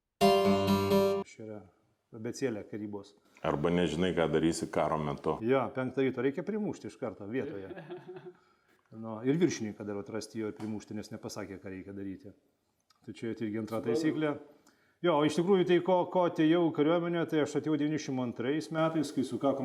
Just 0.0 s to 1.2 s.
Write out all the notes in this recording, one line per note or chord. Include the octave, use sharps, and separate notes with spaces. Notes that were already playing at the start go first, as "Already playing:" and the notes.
G3 F4
G2
G3
G3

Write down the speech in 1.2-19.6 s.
Čia yra abecėlė karybos. Arba nežinai, ką darysi karo metu. Ja, penktą ryto reikia primušti iš karto vietoje. Nu, ir viršininką dar atrasti jo ir primušti, nes nepasakė, ką reikia daryti. Tai čia irgi antra taisyklė. Jo, iš tikrųjų, tai ko, ko atėjau į kariuomenę, tai aš atėjau 92 metais, kai sukako